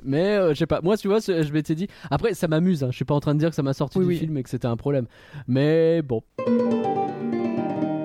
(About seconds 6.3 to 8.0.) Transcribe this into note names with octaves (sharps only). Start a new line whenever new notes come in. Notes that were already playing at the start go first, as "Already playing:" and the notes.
C5
A#3 B4
B4
G3
A4
D3 G4
G4
D3
F#4
A#3
F4
G3
E4
D#3 D#4
D#4
D#3
D#4